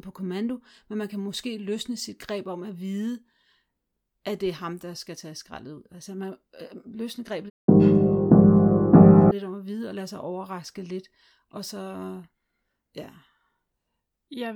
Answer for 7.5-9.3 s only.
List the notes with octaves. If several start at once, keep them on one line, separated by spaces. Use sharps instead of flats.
A#1 G#2 D#3 G3
A#1 G#2 D#3 G3
A#1 G#2 D#3 G3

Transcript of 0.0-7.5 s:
på kommando, men man kan måske løsne sit greb om at vide, at det er ham, der skal tage skraldet ud. Altså man øh, løsne grebet